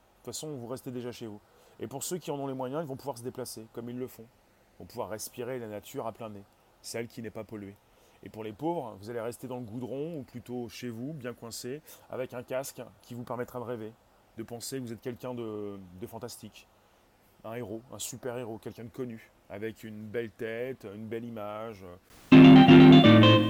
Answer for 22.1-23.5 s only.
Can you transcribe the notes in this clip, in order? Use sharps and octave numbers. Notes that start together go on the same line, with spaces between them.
D#3 G3 C4 F4 D#5
F5
G5
D#3 G3 C4 F4 F5
G5
F5
A2 A3 D#4 D5
C5